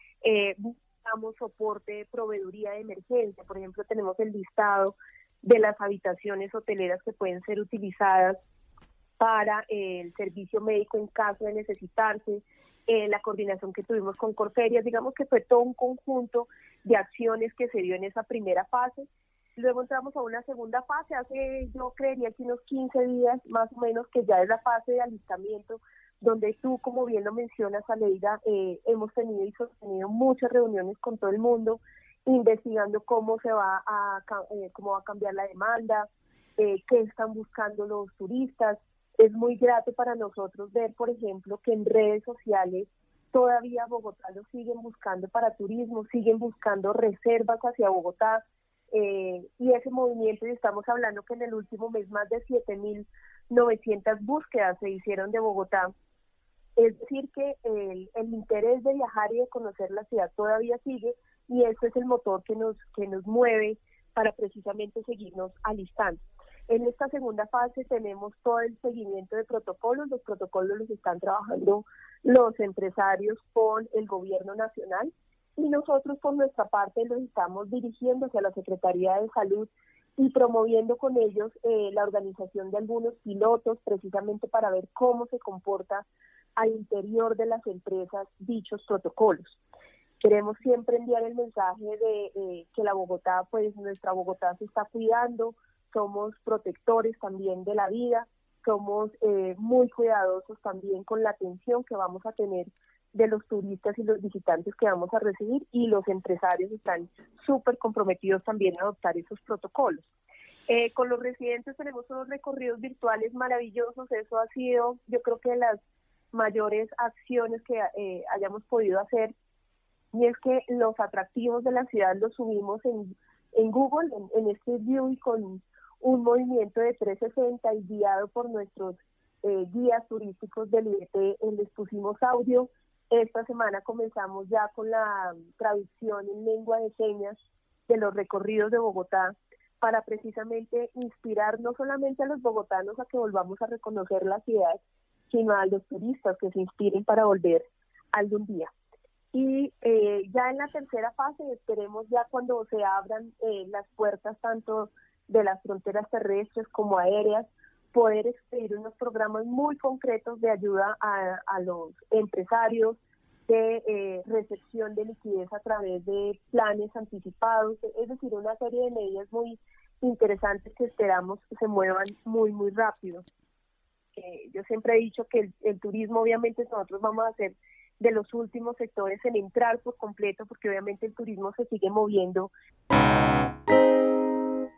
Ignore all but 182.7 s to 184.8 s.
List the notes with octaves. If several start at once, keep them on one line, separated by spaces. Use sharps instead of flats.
C#2 B2 C#4 D#4 B5
C4 D#4 G#4 A#5 B6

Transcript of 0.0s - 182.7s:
Eh, buscamos soporte proveeduría de emergencia. Por ejemplo, tenemos el listado de las habitaciones hoteleras que pueden ser utilizadas para el servicio médico en caso de necesitarse eh, la coordinación que tuvimos con Corferias, digamos que fue todo un conjunto de acciones que se dio en esa primera fase. Luego entramos a una segunda fase, hace yo creería que unos 15 días más o menos, que ya es la fase de alistamiento, donde tú, como bien lo mencionas, Aleida, eh, hemos tenido y sostenido muchas reuniones con todo el mundo, investigando cómo se va a, eh, cómo va a cambiar la demanda, eh, qué están buscando los turistas, es muy grato para nosotros ver, por ejemplo, que en redes sociales todavía Bogotá lo siguen buscando para turismo, siguen buscando reservas hacia Bogotá. Eh, y ese movimiento, y estamos hablando que en el último mes más de 7.900 búsquedas se hicieron de Bogotá. Es decir, que el, el interés de viajar y de conocer la ciudad todavía sigue y eso es el motor que nos, que nos mueve para precisamente seguirnos alistando. En esta segunda fase tenemos todo el seguimiento de protocolos. Los protocolos los están trabajando los empresarios con el gobierno nacional y nosotros por nuestra parte los estamos dirigiendo hacia la Secretaría de Salud y promoviendo con ellos eh, la organización de algunos pilotos precisamente para ver cómo se comporta al interior de las empresas dichos protocolos. Queremos siempre enviar el mensaje de eh, que la Bogotá, pues nuestra Bogotá se está cuidando, somos protectores también de la vida, somos eh, muy cuidadosos también con la atención que vamos a tener de los turistas y los visitantes que vamos a recibir y los empresarios están súper comprometidos también a adoptar esos protocolos. Eh, con los residentes tenemos unos recorridos virtuales maravillosos, eso ha sido yo creo que las mayores acciones que eh, hayamos podido hacer y es que los atractivos de la ciudad los subimos en, en Google, en, en este view y con un movimiento de 360 y guiado por nuestros eh, guías turísticos del IET, les pusimos audio. Esta semana comenzamos ya con la traducción en lengua de señas de los recorridos de Bogotá para precisamente inspirar no solamente a los bogotanos a que volvamos a reconocer la ciudad, sino a los turistas que se inspiren para volver algún día. Y eh, ya en la tercera fase, esperemos ya cuando se abran eh, las puertas tanto de las fronteras terrestres como aéreas, poder expedir unos programas muy concretos de ayuda a, los empresarios, de eh, recepción de liquidez a través de planes anticipados, es decir, una serie de medidas muy interesantes que esperamos se muevan muy, muy rápido. Eh, yo siempre he dicho que el, turismo, obviamente, nosotros vamos a ser de los últimos sectores en entrar por completo, porque obviamente el turismo se sigue moviendo,